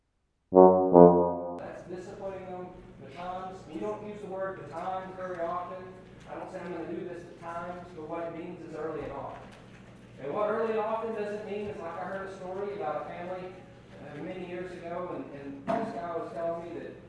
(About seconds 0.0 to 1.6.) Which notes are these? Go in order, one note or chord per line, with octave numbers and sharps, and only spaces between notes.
F#2
F2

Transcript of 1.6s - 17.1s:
That's disciplining them betimes. We don't use the word betimes very often. I don't say I'm going to do this at times, but what it means is early and often. And what early and often doesn't mean is like I heard a story about a family uh, many years ago, and, and this guy was telling me that